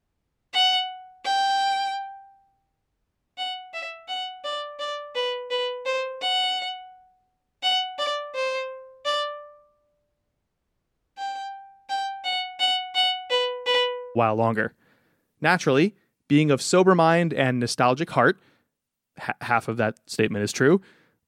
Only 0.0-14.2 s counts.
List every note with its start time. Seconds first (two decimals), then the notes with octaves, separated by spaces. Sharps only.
0.54 F#5
1.25 G5
3.38 F#5
3.74 E5
4.08 F#5
4.44 D5
4.79 D5
5.15 B4
5.51 B4
5.86 C5
6.22 F#5
7.63 F#5
7.98 D5
8.35 C5
9.05 D5
11.18 G5
11.90 G5
12.25 F#5
12.60 F#5
12.95 F#5
13.30 B4
13.66 B4